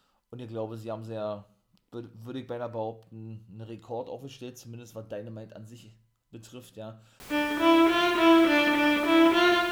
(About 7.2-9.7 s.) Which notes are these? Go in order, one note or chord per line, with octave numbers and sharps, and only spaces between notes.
D4
E4
F4
E4
D4
D4
E4
F4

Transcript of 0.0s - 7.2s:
Und ich glaube, sie haben sehr, würde ich beinahe behaupten, einen Rekord aufgestellt, zumindest was Dynamite an sich betrifft, ja